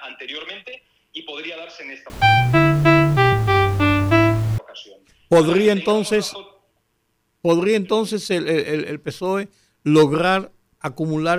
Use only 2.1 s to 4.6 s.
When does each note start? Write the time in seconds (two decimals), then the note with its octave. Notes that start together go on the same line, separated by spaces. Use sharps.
2.22 A2 G5
2.37 B2
2.54 D3 E4
2.85 E4
3.17 B2 G4
3.32 A2
3.48 G2 G4
3.80 D4
4.11 A2 E4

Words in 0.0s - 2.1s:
anteriormente y podría darse en esta